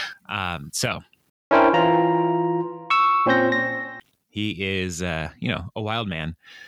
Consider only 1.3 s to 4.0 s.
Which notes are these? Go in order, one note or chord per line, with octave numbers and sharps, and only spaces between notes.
C#4 D4 E4 A#4 C5 G5
E3 F4 A#5
C#6 E6
A#2 C4 C#4 C5 G6 A#6
A#6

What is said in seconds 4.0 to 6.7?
he is, uh, you know, a wild man.